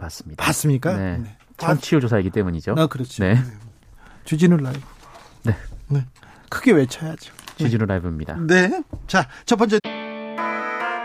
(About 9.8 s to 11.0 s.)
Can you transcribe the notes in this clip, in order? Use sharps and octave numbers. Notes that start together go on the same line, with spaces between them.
A3 D4
B3 E4 A4 D#5
A#3 F4 A#4 C5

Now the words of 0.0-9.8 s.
받습니다. 받습니까? 네. 네. 정치율 조사이기 때문이죠. 아, 그렇죠. 네. 주진우 라이브. 네. 네. 크게 외쳐야죠. 주진우 라이브입니다. 네. 자, 첫 번째